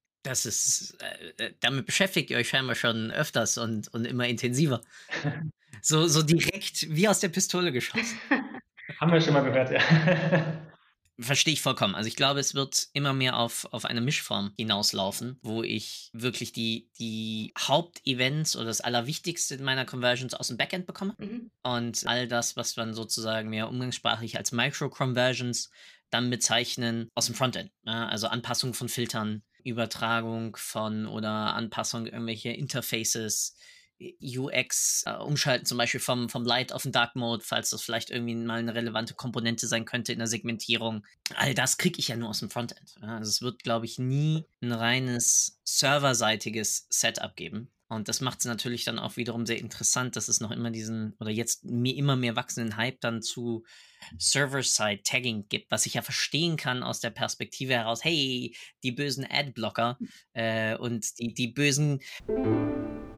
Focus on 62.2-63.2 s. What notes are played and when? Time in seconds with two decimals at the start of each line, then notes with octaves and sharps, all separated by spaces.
62.29 A3
62.36 C4
62.44 A2
62.51 D4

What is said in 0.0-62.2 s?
Das ist, äh, äh, damit beschäftigt ihr euch scheinbar schon öfters und, und immer intensiver. so, so direkt wie aus der Pistole geschossen. Haben wir schon mal gehört, ja. Verstehe ich vollkommen. Also ich glaube, es wird immer mehr auf, auf eine Mischform hinauslaufen, wo ich wirklich die, die Hauptevents oder das Allerwichtigste in meiner Conversions aus dem Backend bekomme. Mhm. Und all das, was dann sozusagen mehr umgangssprachlich als Micro-Conversions dann bezeichnen, aus dem Frontend. Also Anpassung von Filtern, Übertragung von oder Anpassung irgendwelcher Interfaces, UX äh, umschalten, zum Beispiel vom, vom Light auf den Dark Mode, falls das vielleicht irgendwie mal eine relevante Komponente sein könnte in der Segmentierung. All das kriege ich ja nur aus dem Frontend. Also es wird, glaube ich, nie ein reines serverseitiges Setup geben. Und das macht es natürlich dann auch wiederum sehr interessant, dass es noch immer diesen oder jetzt mir immer mehr wachsenden Hype dann zu Server-Side-Tagging gibt, was ich ja verstehen kann aus der Perspektive heraus, hey, die bösen Adblocker äh, und die, die bösen